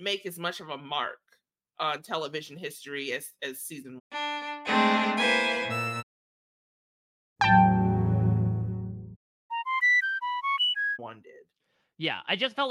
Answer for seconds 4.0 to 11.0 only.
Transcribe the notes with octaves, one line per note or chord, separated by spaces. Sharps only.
D4
G#3 A3 C4 D4 G#4
A#3 E4 B4 C5 G#5
A#2 E6
A1 E2 F#3 G5 A5
A#5
C6
B6
G6
B5
C#6
F#7
G#6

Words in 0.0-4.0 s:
make as much of a mark on television history as as season